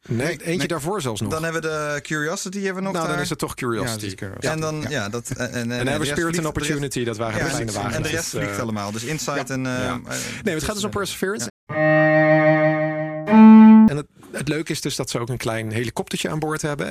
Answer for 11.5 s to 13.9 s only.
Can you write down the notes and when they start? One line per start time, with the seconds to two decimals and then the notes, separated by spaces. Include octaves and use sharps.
11.71 D#3
13.27 A3